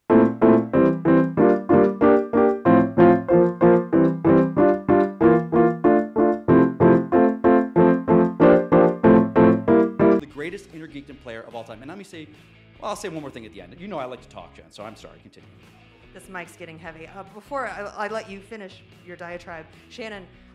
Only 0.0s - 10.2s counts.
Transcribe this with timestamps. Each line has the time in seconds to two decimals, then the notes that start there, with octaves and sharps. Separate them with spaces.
0.10 A#2 A3 C4 E4
0.41 A#2 A3 C4 E4
0.73 E3 G3 C4
1.05 E3 G3 C4
1.37 G3 A#3 D4 F4
1.69 G3 A#3 D4 F4
2.01 A#3 D4 G4
2.33 A#3 D4 G4
2.65 A2 F3 C4 F4
2.97 A2 F3 C4 F4
3.28 F3 A#3 F4 C5
3.61 F3 A#3 F4 C5
3.93 E3 G3 C4
4.25 E3 G3 C4
4.57 G3 D4 F4
4.89 G3 D4 F4
5.21 E3 A#3 F4
5.52 E3 A#3 F4
5.84 A3 D4 F4
6.16 A3 D4 F4
6.48 C3 F3 A3 C4 E4
6.80 C3 F3 A3 C4 E4
7.12 A3 C4 F4
7.44 A3 C4 F4
7.76 F3 A3 C4
8.08 F3 A3 C4
8.40 F3 A#3 D4 G4 C5
8.72 F3 A#3 D4 G4 C5
9.03 A2 F3 A3 C4
9.36 A2 F3 A3 C4
9.68 G3 A#3 E4
9.99 G3 A#3 E4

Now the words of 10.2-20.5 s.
the greatest inner geekdom player of all time. And let me say, well, I'll say one more thing at the end. You know I like to talk, Jen. So I'm sorry. Continue. This mic's getting heavy. Uh, before I, I let you finish your diatribe, Shannon,